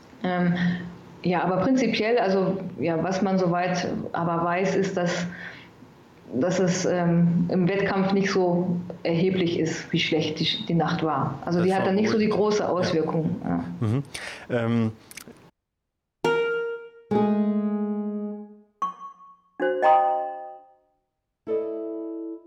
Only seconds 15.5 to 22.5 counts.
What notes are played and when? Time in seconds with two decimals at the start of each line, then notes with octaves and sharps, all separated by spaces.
16.24 A#4
17.11 G#3 A3 G#4
18.82 C#6
19.60 D4 F#4 C5
19.82 D#5 G5 A#5 C6 D#6
21.47 E4 A4 D5 D#5